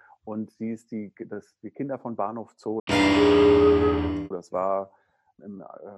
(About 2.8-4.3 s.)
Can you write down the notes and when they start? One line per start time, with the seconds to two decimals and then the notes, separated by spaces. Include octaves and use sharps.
2.89 E2 G2 D#4 E4 F5
3.14 G#4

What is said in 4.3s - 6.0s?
Das war im, äh,